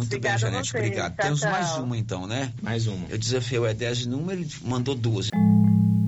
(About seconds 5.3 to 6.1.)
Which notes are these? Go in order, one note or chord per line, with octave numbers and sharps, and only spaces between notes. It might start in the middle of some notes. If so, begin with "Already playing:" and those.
A2 F3 G#3
A2 F3